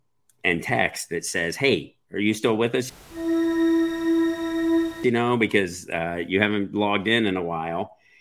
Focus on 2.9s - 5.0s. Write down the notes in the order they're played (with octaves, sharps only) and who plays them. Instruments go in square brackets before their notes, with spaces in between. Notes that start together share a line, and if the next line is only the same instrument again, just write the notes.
[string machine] E4 A#6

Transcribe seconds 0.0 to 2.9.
and text that says, "Hey, are you still with us?